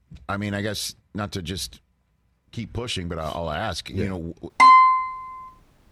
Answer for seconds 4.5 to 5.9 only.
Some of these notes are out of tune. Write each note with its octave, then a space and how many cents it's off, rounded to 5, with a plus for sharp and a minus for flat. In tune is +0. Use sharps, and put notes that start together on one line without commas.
C6 -20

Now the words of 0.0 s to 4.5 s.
I mean, I guess not to just keep pushing, but I'll, I'll ask. You know,